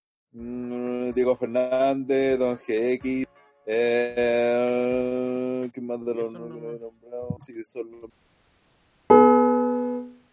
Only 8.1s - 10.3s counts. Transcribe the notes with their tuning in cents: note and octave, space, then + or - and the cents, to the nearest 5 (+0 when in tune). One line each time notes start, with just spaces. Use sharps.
B3 +0 G#4 +40